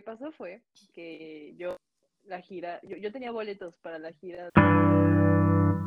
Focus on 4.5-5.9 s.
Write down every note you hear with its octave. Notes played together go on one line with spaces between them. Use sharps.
G2 E3 D4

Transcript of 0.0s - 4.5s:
pasó fue que yo, la gira, yo, yo tenía boletos para la gira